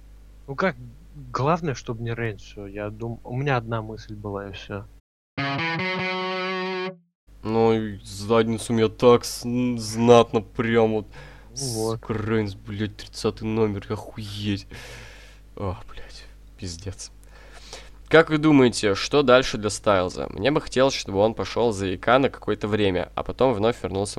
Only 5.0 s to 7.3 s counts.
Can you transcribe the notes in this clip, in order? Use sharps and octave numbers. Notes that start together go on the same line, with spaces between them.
C#3
E3
F#3
F#3